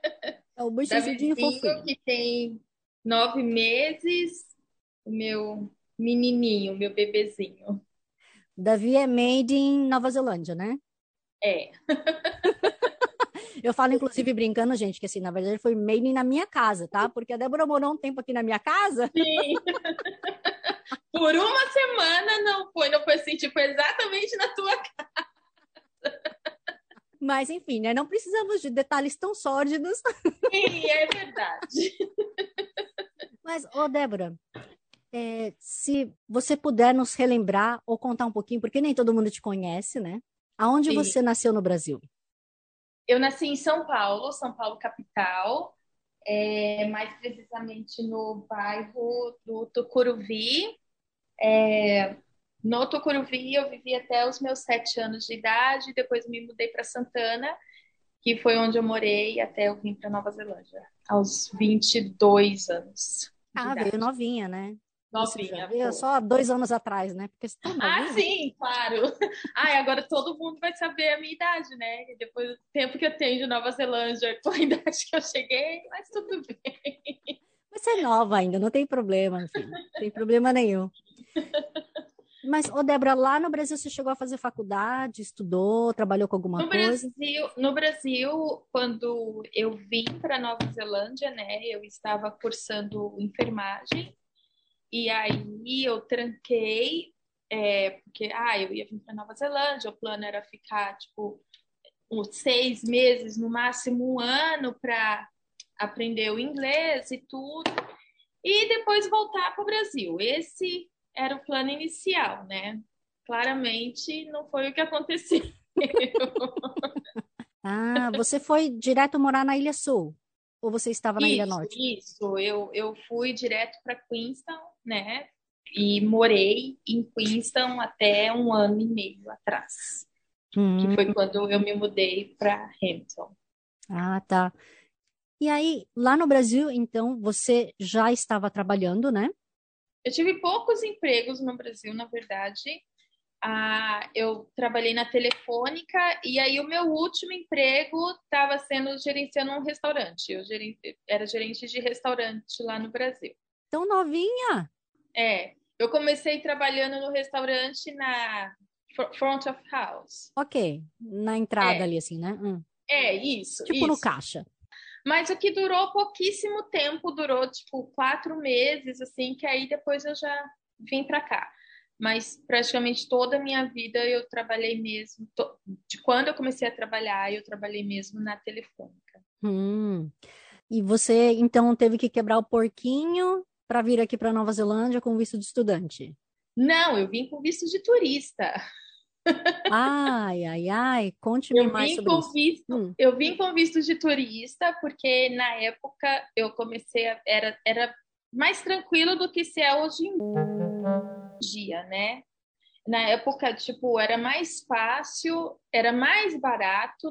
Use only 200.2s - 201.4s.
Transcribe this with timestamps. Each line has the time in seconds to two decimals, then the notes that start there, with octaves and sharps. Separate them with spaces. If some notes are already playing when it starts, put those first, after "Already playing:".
Already playing: G#3
200.36 D#3
200.59 F3
200.83 G3